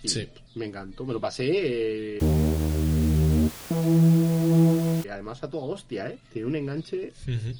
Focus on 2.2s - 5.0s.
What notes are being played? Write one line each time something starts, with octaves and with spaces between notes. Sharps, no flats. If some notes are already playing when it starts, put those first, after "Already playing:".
D#2
E3